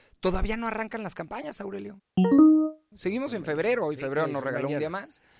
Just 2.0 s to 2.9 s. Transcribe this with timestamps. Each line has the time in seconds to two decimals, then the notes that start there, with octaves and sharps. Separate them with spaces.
2.17 F#3
2.24 A#4
2.31 C#4
2.38 D#4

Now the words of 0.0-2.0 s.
Todavía no arrancan las campañas, Aurelio.